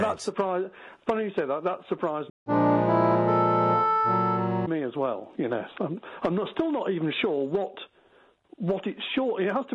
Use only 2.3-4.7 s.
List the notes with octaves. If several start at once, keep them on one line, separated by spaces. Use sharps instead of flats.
A#2 F3 G#3 D4
E4
A4
A#2 F#3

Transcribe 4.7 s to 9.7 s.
me as well. You know, I'm, I'm not, still not even sure what what it's short. It has to